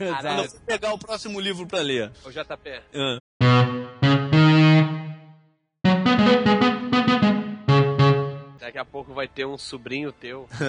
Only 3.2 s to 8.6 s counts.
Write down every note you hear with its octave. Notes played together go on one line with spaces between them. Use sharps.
B2
C#3
D#3
F#3
B3
G#3
B3
G#3
B3
B3
B3
G#3
C#3
C#3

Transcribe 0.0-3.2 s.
Caralho. Eu vou pegar o próximo livro pra ler. Ô JP, Ah.